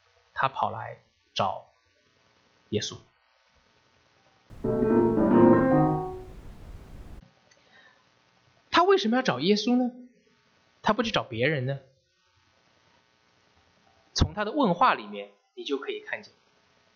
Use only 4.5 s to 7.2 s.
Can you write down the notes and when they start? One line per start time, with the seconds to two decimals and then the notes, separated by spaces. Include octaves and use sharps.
4.64 B2 A3
4.82 A3
4.90 A#2
4.99 A3
5.17 A2 G3
5.31 A#2 C4
5.45 A2
5.53 C4
5.71 D#3 F#4